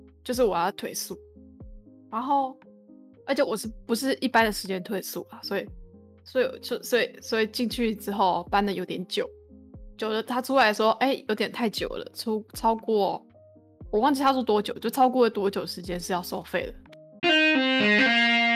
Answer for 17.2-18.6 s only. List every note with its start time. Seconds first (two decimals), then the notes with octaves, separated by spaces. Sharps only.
17.24 F4
17.29 D#4
17.55 C4
17.80 G#3
17.98 C4
18.06 A#3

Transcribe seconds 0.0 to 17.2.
就是我要退宿。然后，而且我是不是一般的时间退宿啊？所以，所以，所以，所以，所以进去之后搬的有点久，久了他出来说：“哎、有点太久了，出超过我忘记他说多久，就超过了多久时间是要收费的。”